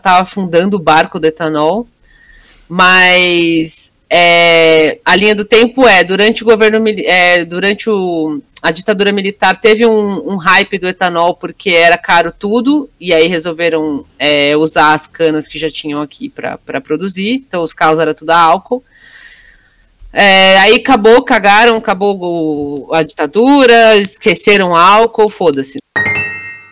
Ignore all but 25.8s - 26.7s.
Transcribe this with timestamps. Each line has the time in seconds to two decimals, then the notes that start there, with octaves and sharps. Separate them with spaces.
25.96 A#6
26.06 C7
26.15 E7